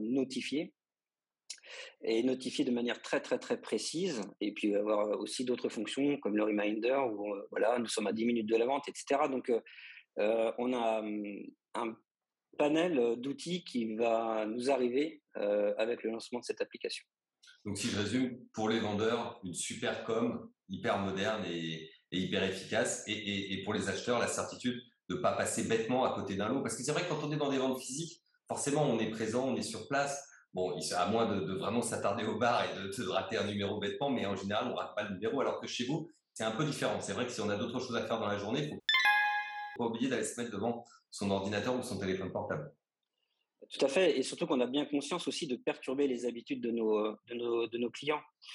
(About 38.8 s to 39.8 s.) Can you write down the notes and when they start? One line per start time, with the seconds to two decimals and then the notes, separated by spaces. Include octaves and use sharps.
38.89 A6
38.94 C6
39.00 B6
39.05 G#5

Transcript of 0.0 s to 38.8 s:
notifier et notifier de manière très très très précise et puis avoir aussi d'autres fonctions comme le reminder où voilà nous sommes à 10 minutes de la vente etc donc on a hum, un panel euh, d'outils qui va nous arriver euh, avec le lancement de cette application. Donc, si je résume, pour les vendeurs, une super com, hyper moderne et, hyper efficace. Et, pour les acheteurs, la certitude de ne pas passer bêtement à côté d'un lot. Parce que c'est vrai que quand on est dans des ventes physiques, forcément, on est présent, on est sur place. Bon, à moins de, vraiment s'attarder au bar et de, de, rater un numéro bêtement, mais en général, on rate pas le numéro. Alors que chez vous, c'est un peu différent. C'est vrai que si on a d'autres choses à faire dans la journée, il faut